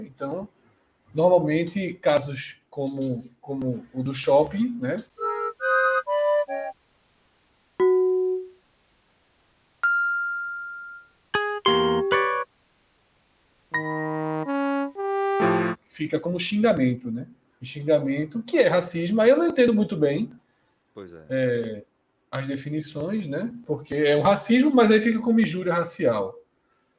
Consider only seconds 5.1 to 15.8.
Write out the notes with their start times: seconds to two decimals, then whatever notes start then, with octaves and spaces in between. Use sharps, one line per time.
5.19 G#4 A#4 E6
5.61 C5 D#6 F#6 G6
6.07 D5 B5
6.48 C#4 C#5 D#5 G5
7.80 F#4
9.83 F6
11.35 G#4
11.66 E2 A#3 G4 C6
12.12 B4 C#5 D5
13.74 D#3 B5 A#6
14.46 C#4
14.98 G4
15.40 A2 F3 A3